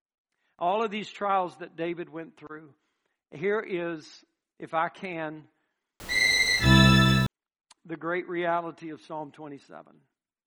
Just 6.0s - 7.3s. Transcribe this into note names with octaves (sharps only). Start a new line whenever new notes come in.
B6 C7
C2 E4 E6 A6